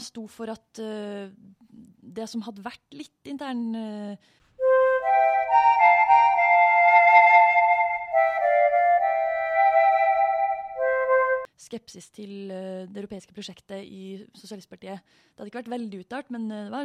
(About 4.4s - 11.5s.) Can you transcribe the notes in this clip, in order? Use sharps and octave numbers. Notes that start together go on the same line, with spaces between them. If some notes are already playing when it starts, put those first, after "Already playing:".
C5
E5 G5
G5 A#5
F5 A5
G5 A#5
A#5
F5 A5
E5 G5
D5 F5
D5 F5
E5 G5
C5 E5
C5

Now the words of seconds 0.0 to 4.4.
sto for at uh, det som hadde vært litt intern uh,